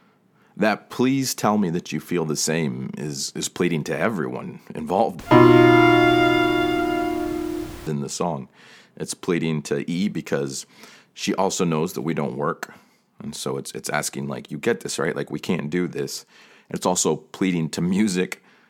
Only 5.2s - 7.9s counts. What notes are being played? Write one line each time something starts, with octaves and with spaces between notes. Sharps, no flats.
B2 D#4 F4 F5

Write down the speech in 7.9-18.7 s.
in the song. It's pleading to E because she also knows that we don't work and so it's it's asking like you get this right? Like we can't do this. And it's also pleading to music